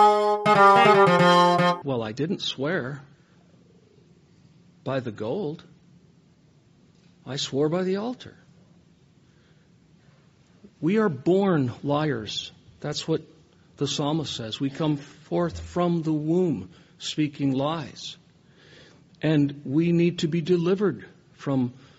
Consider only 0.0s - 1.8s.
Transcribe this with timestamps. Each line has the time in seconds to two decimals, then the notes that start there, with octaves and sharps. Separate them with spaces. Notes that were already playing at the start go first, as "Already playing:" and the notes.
Already playing: G#3
0.46 G#3
0.55 G3
0.76 A#3
0.85 G#3
0.94 G3
1.07 F3
1.19 F3
1.58 F3